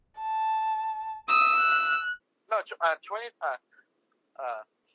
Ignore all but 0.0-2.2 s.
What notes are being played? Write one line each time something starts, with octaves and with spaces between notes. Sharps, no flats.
A5
D#6 E6
F#6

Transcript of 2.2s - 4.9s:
No, uh, 20, uh, uh,